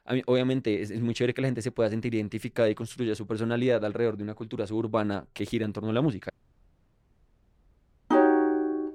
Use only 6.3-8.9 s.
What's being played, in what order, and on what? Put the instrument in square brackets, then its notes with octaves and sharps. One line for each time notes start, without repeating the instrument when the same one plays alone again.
[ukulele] D#4 F#4 G4 C#5